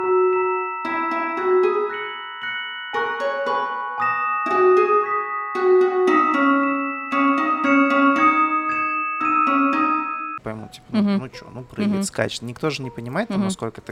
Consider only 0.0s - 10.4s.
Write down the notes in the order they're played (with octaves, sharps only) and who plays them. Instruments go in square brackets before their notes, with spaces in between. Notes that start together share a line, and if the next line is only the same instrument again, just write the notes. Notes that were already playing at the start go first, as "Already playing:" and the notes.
Already playing: [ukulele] F#4 [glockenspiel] A#5 E6 B6 E7
[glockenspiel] A#5 E6 B6 E7
[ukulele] E4 [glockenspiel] B5 E6 G#6 B6
[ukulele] E4
[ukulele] F#4 [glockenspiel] B5 E6 G#6 B6
[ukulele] G#4
[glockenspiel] F#6 A#6 C#7 F#7
F#6 A#6 C#7 F#7
[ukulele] A#4 [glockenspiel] G#5 C#6 F#6
[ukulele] C#5
[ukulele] B4 [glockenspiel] G#5 C#6 F#6
[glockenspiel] G#5 D#6 A#6 E7
[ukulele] E4
[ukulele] F#4 [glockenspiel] G#5 D#6 A#6 E7
[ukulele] G#4
[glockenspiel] C#6 G#6 B6
[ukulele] F#4 [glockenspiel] C#6 G#6 B6
[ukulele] F#4
[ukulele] D#4 [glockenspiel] E6 B6 E7
[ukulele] C#4
[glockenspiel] E6 B6 E7
[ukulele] C#4 [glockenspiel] D#6 G#6 C#7 E7
[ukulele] D#4
[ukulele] C#4 [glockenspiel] D#6 G#6 C#7 E7
[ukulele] C#4
[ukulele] D#4 [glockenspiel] D#6 G#6 C#7 E7
[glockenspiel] D#6 G#6 C#7 E7
[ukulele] D#4 [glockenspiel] E6 G#6 D#7
[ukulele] C#4
[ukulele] D#4 [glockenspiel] E6 G#6 D#7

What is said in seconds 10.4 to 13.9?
поймут, типа, ну, Мгм. ну что, ну, прыгает, Мгм. скачет. Никто же не понимает, там, Мгм. насколько это